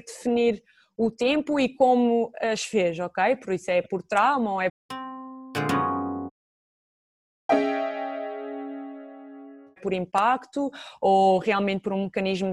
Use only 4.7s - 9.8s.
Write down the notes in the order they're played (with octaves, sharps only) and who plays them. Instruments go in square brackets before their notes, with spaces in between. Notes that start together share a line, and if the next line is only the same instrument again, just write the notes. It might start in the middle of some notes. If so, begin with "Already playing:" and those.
[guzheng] C4
A#2 D3 G#3 C5
F#2 F3 G#3 B3 C#4 D#4
[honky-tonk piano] C#4 G#4 D#5 E5 G5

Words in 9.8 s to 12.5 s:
por impacto, ou realmente por um mecanismo